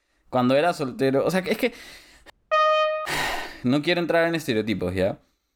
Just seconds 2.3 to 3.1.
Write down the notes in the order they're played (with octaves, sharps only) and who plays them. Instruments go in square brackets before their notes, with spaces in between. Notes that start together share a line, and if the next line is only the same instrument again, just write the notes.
[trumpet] D#5